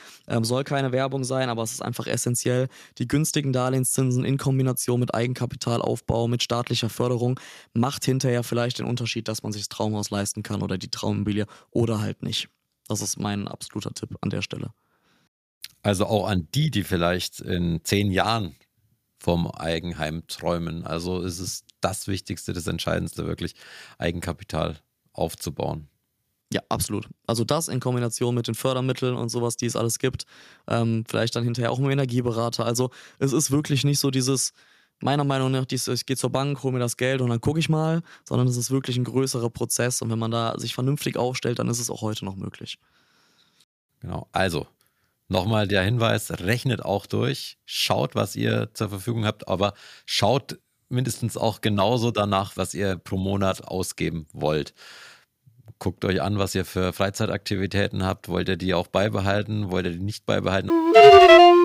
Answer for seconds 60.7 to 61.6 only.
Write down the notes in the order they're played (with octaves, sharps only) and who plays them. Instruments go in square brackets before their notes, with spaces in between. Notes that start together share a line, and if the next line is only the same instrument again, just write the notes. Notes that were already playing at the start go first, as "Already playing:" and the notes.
Already playing: [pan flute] E4
[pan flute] A4 [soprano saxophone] F5
[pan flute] G#4
G4
F#4
[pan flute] F4 [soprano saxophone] E5
[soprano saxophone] F5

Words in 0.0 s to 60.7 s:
Ähm, soll keine Werbung sein, aber es ist einfach essentiell. Die günstigen Darlehenszinsen in Kombination mit Eigenkapitalaufbau, mit staatlicher Förderung macht hinterher vielleicht den Unterschied, dass man sich das Traumhaus leisten kann oder die Traumimmobilie oder halt nicht. Das ist mein absoluter Tipp an der Stelle. Also auch an die, die vielleicht in zehn Jahren vom Eigenheim träumen. Also ist es das Wichtigste, das Entscheidendste, wirklich Eigenkapital aufzubauen. Ja, absolut. Also das in Kombination mit den Fördermitteln und sowas, die es alles gibt. Ähm, vielleicht dann hinterher auch im Energieberater. Also es ist wirklich nicht so dieses, meiner Meinung nach, dieses, ich gehe zur Bank, hole mir das Geld und dann gucke ich mal, sondern es ist wirklich ein größerer Prozess. Und wenn man da sich vernünftig aufstellt, dann ist es auch heute noch möglich. Genau. Also Nochmal der Hinweis, rechnet auch durch, schaut, was ihr zur Verfügung habt, aber schaut mindestens auch genauso danach, was ihr pro Monat ausgeben wollt. Guckt euch an, was ihr für Freizeitaktivitäten habt. Wollt ihr die auch beibehalten? Wollt ihr die nicht beibehalten?